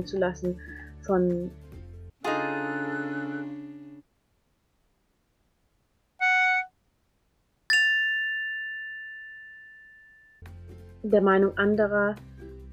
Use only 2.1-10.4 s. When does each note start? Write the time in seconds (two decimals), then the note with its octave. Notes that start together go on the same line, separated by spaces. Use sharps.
2.24 C#3 D4 D#4 F4 G#4 A4 E6 F#6
6.21 F#5 C#7
7.70 A6 F7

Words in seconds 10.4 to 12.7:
der Meinung anderer